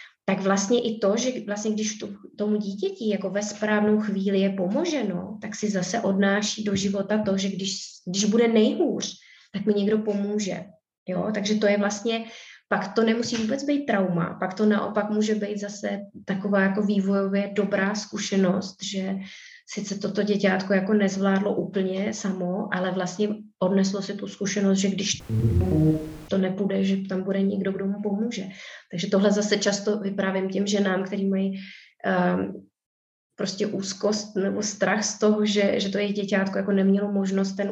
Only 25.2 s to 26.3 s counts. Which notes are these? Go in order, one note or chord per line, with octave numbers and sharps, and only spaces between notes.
A2
A#2
F2
F#3
D#3